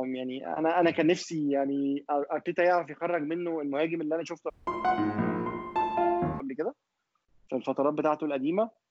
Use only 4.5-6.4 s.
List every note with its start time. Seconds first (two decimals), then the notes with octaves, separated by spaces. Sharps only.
4.67 C6
4.85 F#5
4.98 G#2
5.18 A#1
5.46 C6
5.76 A5
5.97 F4
6.22 D#2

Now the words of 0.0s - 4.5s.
يعني أنا أنا كان نفسي يعني أرتيتا يعرف يخرج منه المهاجم اللي أنا شفته